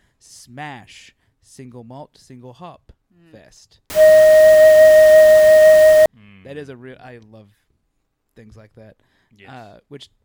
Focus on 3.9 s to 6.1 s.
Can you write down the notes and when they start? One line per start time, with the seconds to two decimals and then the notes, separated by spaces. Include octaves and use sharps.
3.95 D#5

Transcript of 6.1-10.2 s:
Mm. That is a real. I love things like that. Yes. Uh, which